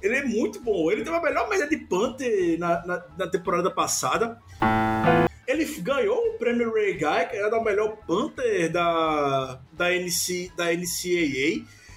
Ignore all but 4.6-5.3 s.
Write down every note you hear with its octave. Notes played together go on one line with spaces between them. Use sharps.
A2
E3 B3 F4 B4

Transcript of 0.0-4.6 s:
Ele é muito bom. Ele teve a melhor média de Panther na, na, na temporada passada.